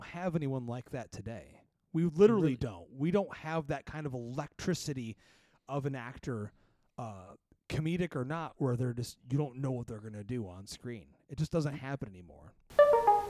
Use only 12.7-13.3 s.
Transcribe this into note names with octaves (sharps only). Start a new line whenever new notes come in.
D5
A#4
G#4